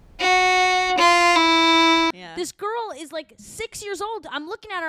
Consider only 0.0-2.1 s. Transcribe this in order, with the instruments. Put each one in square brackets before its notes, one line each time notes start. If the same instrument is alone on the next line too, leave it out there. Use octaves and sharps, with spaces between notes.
[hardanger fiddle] F#4
F4
E4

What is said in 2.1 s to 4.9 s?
Yeah. This girl is like six years old. I'm looking at her.